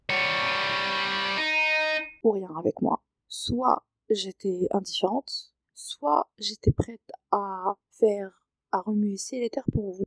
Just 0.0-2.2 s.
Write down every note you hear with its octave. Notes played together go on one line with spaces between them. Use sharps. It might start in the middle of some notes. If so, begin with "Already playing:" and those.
G3 C#5
D#4